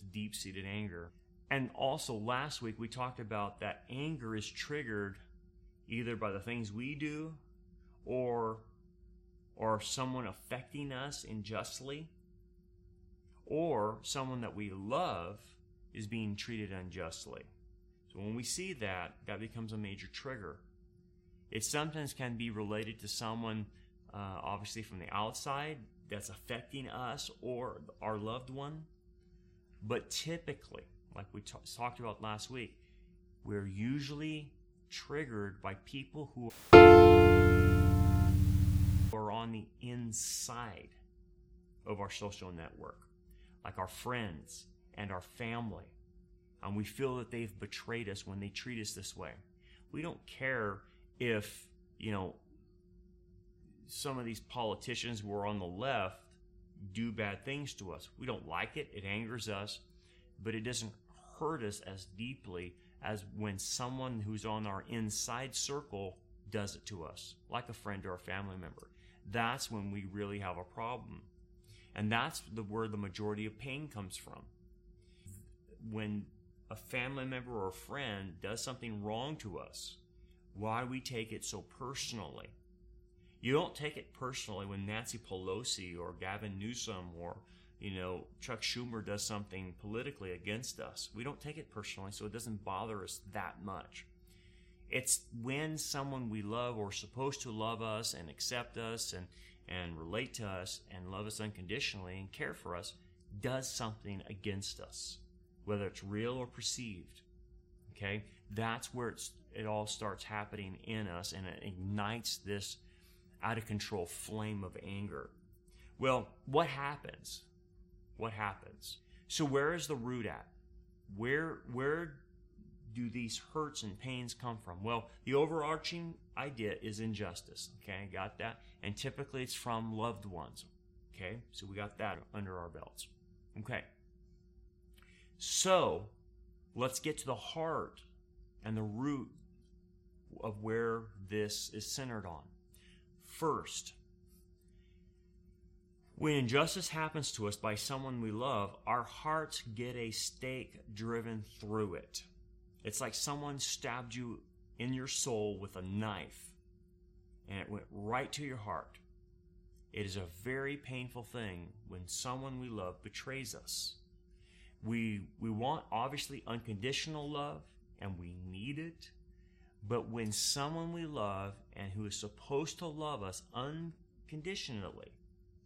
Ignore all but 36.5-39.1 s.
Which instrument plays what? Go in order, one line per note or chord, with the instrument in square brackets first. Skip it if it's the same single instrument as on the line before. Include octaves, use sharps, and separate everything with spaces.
[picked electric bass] D#1 F#2 D4 [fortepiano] F4 A4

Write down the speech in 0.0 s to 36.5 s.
deep seated anger. And also, last week we talked about that anger is triggered either by the things we do or or someone affecting us unjustly or someone that we love is being treated unjustly. So when we see that, that becomes a major trigger. It sometimes can be related to someone, uh, obviously from the outside, that's affecting us or our loved one. But typically, like we t- talked about last week, we're usually triggered by people who